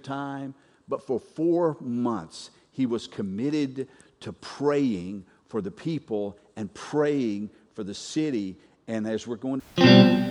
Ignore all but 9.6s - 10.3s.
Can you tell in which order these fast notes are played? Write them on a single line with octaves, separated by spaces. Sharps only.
F3 C4 B2 G3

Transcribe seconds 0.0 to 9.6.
time, but for four months, he was committed to praying for the people and praying for the city and as we're going